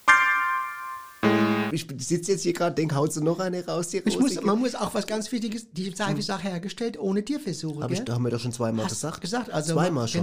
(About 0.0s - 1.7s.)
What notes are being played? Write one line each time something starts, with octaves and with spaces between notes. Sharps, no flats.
C6 D6 F6 G6 A6 C7
A2 G#3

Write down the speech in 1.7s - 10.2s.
Ich sitze jetzt hier gerade, denk, haut sie noch eine raus, die Ich muss, man muss auch was ganz Wichtiges, die Seife ist auch hergestellt ohne Tierversuche. Hab ich, da haben wir doch schon zweimal Hast gesagt. gesagt, also- zweimal schon.